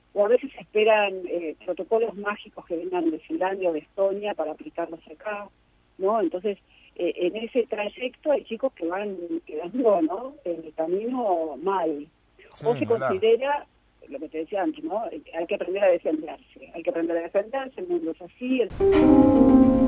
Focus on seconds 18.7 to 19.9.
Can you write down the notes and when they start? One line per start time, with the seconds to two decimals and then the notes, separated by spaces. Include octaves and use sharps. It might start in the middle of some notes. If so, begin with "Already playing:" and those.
18.80 G4
18.94 D#4
19.02 C4
19.08 C#4
19.22 C4
19.35 A#3
19.49 C4
19.63 C4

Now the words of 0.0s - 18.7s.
o a veces esperan eh, protocolos mágicos que vengan de Finlandia o de Estonia para aplicarlos acá, ¿no? Entonces, eh, en ese trayecto hay chicos que van quedando, ¿no?, en el camino mal. o se considera lo que te decía antes, ¿no? Hay que aprender a defenderse, hay que aprender a defenderse, el mundo es así, el